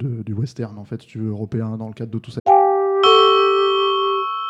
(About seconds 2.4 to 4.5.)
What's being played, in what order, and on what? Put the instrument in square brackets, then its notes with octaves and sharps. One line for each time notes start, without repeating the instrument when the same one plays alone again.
[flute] G4 [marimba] F5 G5 G#5
[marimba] A4 F#5 [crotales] C#6 E6 G7